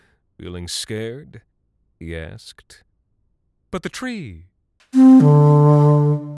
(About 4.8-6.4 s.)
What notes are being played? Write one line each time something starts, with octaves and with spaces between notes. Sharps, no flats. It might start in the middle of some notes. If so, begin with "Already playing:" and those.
C4
D3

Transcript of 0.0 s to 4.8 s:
Feeling scared? he asked. But the tree